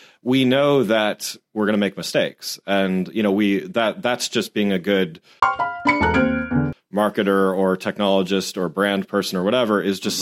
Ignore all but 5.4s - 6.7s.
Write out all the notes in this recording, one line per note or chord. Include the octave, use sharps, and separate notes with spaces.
G5 C6 C#6 F6
F5 B5
D4 B5 C#7
E1 A4 A5 A#5 F#6
D#2 C4 F6 G#6 D7
E2 D3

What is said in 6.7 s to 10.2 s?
marketer or technologist or brand person or whatever is just mm-hmm.